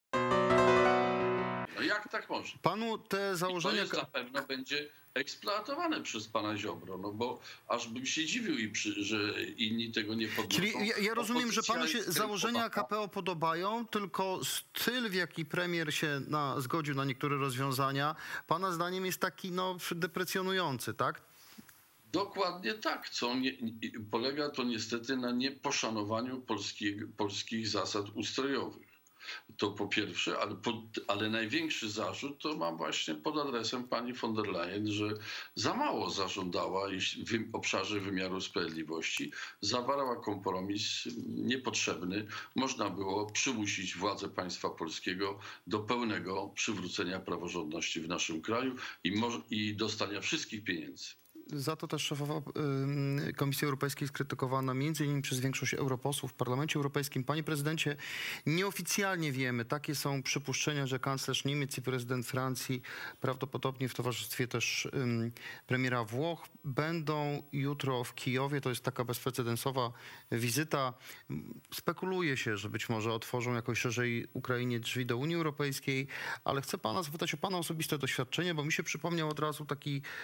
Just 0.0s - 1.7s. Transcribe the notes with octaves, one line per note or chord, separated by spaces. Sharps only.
B2 C5
F#3 D5
B2 E5
C5
F#3 B4
D5
B2 F#5
F#3
B2
F#3